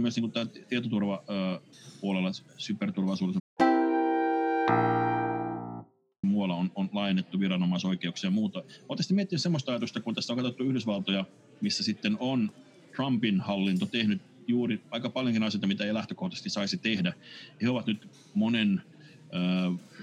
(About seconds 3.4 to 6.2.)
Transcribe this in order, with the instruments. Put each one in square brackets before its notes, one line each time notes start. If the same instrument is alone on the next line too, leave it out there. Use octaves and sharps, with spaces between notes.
[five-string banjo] C4 G4 [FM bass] E4 [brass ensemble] A#4 G5
[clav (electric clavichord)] A#1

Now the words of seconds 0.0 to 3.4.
myös niin tämä tietoturva äh, puolella, superturvallisuudessa